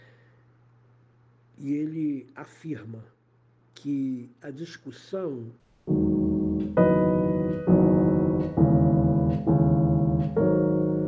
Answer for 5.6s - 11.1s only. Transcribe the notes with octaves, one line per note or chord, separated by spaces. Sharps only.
E1 D#2 D#3 F#3
F#1 E2 D#3 F#3 B4 D#5
F#1 E2 D#3 F#3
E1 D#2 C#3 E3
E1 D#2 C#3 E3
G#1 G#2 F#3 A#4 C#5